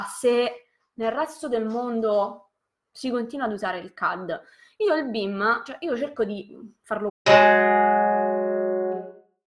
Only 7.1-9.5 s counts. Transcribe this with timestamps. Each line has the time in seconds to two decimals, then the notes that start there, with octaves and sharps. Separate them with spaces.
7.26 F#3 G#3